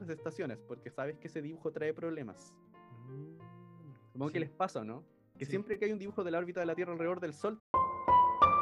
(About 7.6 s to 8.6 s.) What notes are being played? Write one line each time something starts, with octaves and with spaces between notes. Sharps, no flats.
C6
B5
D6